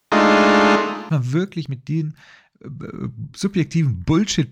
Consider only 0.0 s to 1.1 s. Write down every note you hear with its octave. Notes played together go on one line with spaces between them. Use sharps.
G#3 A3 D4 D#4 F4